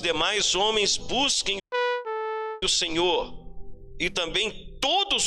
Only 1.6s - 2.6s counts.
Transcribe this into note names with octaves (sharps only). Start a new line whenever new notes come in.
B4
A4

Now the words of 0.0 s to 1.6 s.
demais homens busquem